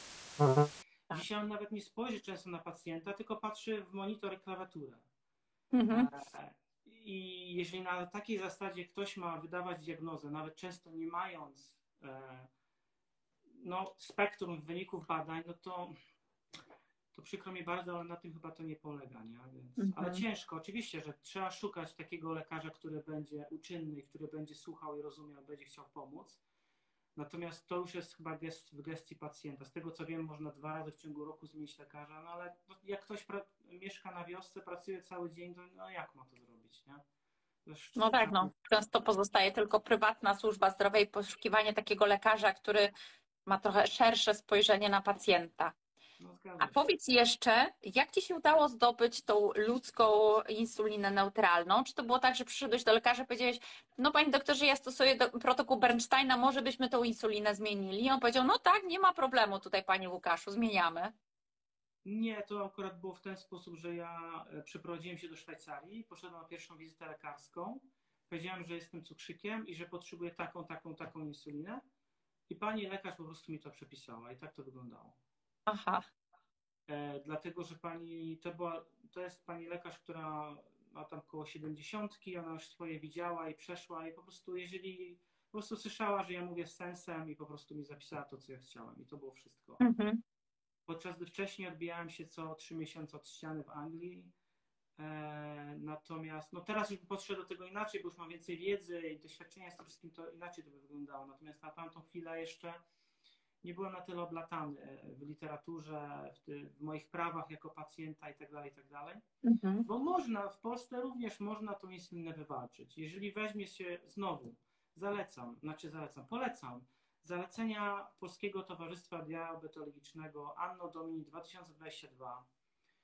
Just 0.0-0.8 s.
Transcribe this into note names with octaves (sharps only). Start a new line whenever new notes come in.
D3
C3
D3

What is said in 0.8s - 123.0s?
Tak. Dzisiaj on nawet nie spojrzy często na pacjenta, tylko patrzy w monitor i klawiaturę. Mhm. E, I jeżeli na takiej zasadzie ktoś ma wydawać diagnozę, nawet często nie mając e, no, spektrum wyników badań, no to, to przykro mi bardzo, ale na tym chyba to nie polega. Nie? Więc, mhm. Ale ciężko, oczywiście, że trzeba szukać takiego lekarza, który będzie uczynny, który będzie słuchał i rozumiał, będzie chciał pomóc. Natomiast to już jest chyba gest w gestii pacjenta. Z tego co wiem, można dwa razy w ciągu roku zmienić lekarza, no ale jak ktoś mieszka na wiosce, pracuje cały dzień, to no jak ma to zrobić, nie? No tak, no. Często pozostaje tylko prywatna służba zdrowia i poszukiwanie takiego lekarza, który ma trochę szersze spojrzenie na pacjenta. No, A powiedz jeszcze, jak Ci się udało zdobyć tą ludzką insulinę neutralną? Czy to było tak, że przyszedłeś do lekarza i powiedziałeś, no Panie doktorze, ja stosuję protokół Bernsteina, może byśmy tą insulinę zmienili? I on powiedział, no tak, nie ma problemu tutaj Panie Łukaszu, zmieniamy. Nie, to akurat było w ten sposób, że ja e, przeprowadziłem się do Szwajcarii, poszedłem na pierwszą wizytę lekarską, powiedziałem, że jestem cukrzykiem i że potrzebuję taką, taką, taką insulinę. I pani lekarz po prostu mi to przepisała i tak to wyglądało. Aha. E, dlatego, że pani, to była, to jest pani lekarz, która ma tam około 70, ona już swoje widziała i przeszła i po prostu jeżeli po prostu słyszała, że ja mówię z sensem i po prostu mi zapisała to, co ja chciałem i to było wszystko. Mhm. Podczas gdy wcześniej odbijałem się co trzy miesiące od ściany w Anglii, Natomiast no teraz już podszedł do tego inaczej, bo już mam więcej wiedzy i doświadczenia z tym wszystkim, to inaczej to by wyglądało. Natomiast na tamtą chwilę jeszcze nie byłem na tyle oblatany w literaturze, w, ty, w moich prawach jako pacjenta i tak dalej, i tak dalej. Mhm. Bo można, w Polsce również można tą insulinę wywalczyć. Jeżeli weźmie się znowu, zalecam, znaczy zalecam, polecam zalecenia Polskiego Towarzystwa Diabetologicznego Anno Domini 2022